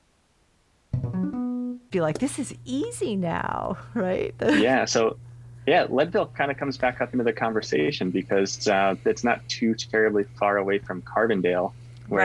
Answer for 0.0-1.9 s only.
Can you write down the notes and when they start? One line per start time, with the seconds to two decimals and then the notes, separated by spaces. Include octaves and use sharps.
0.93 B2
1.03 A#2
1.13 F#3
1.23 D4
1.33 B3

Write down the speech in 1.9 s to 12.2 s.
be like, this is easy now, right? yeah. So, yeah, Leadville kind of comes back up into the conversation because uh, it's not too terribly far away from Carbondale, where